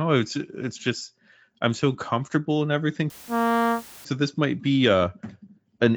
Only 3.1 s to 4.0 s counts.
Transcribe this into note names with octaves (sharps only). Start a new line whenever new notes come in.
A#3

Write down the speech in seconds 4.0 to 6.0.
So this might be uh, an